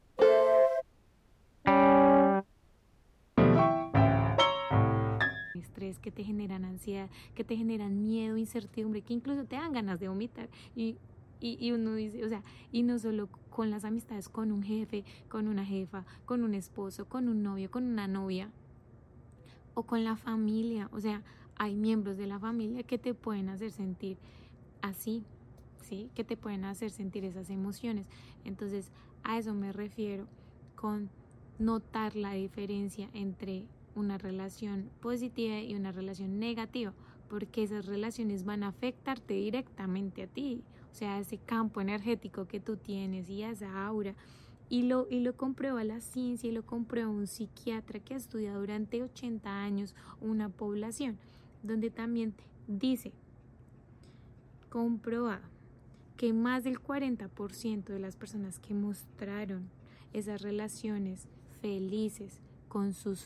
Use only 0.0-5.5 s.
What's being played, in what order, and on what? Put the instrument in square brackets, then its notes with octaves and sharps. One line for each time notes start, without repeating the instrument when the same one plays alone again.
[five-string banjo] A#3 A4 [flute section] C5 E5
[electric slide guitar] G3 [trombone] C#4
[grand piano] D#2 B2 F3 G3 A3
E4 E5 G5 C#6
D1 A1 E5 G5
C#5 A#5 C6 E6 C#7 G7
C2 A2
G#6 A6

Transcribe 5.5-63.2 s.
estrés, que te generan ansiedad, que te generan miedo, incertidumbre, que incluso te dan ganas de vomitar. Y y, uno dice, o sea, y no solo con las amistades, con un jefe, con una jefa, con un esposo, con un novio, con una novia o con la familia. O sea, hay miembros de la familia que te pueden hacer sentir así, ¿sí? Que te pueden hacer sentir esas emociones. Entonces, a eso me refiero con notar la diferencia entre una relación positiva y una relación negativa, porque esas relaciones van a afectarte directamente a ti o sea, ese campo energético que tú tienes y esa aura. Y lo, y lo comprueba la ciencia y lo comprueba un psiquiatra que ha estudiado durante 80 años una población, donde también dice, comprobado, que más del 40% de las personas que mostraron esas relaciones felices con sus